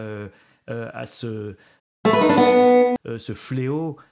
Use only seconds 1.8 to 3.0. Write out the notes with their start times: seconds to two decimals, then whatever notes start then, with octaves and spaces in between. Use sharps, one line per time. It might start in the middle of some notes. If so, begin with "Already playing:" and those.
2.05 A3
2.13 B4
2.21 D#4
2.29 D4
2.37 B3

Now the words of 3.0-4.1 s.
ce fléau